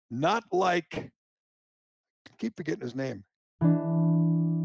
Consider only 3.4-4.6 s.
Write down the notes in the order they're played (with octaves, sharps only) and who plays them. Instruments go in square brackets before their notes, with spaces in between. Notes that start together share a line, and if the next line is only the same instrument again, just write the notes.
[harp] E3 D4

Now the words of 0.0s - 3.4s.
Not like, I keep forgetting his name,